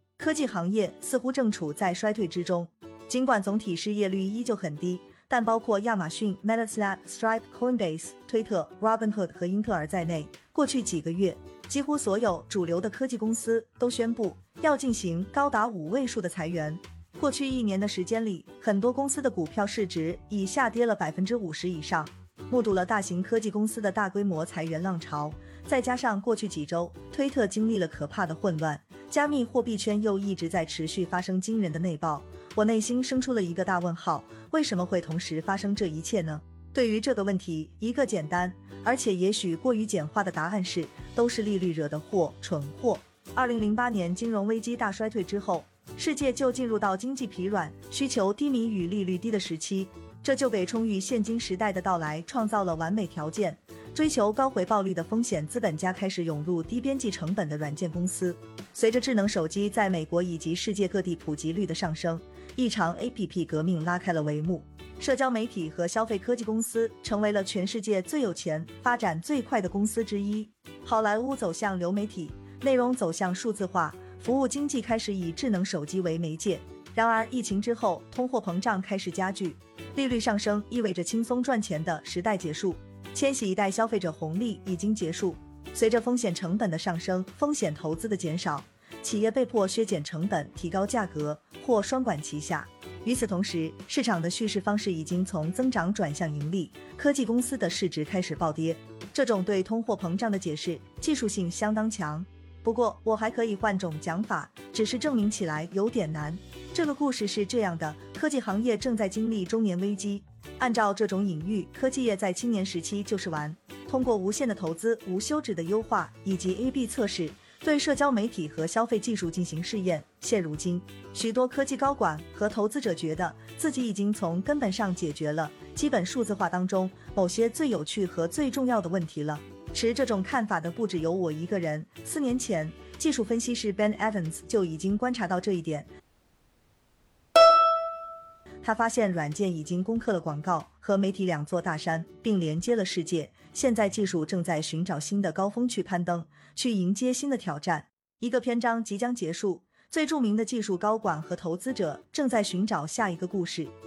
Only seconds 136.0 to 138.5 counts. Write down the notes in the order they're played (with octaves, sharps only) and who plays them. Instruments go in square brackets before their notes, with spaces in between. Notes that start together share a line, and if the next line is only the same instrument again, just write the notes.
[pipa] E5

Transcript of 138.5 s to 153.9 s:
他发现软件已经攻克了广告和媒体两座大山，并连接了世界。现在技术正在寻找新的高峰去攀登，去迎接新的挑战。一个篇章即将结束，最著名的技术高管和投资者正在寻找下一个故事。